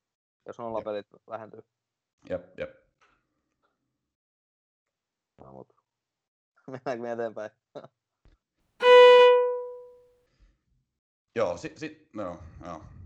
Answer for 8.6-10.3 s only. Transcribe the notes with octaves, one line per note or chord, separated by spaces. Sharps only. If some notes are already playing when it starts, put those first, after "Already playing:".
B4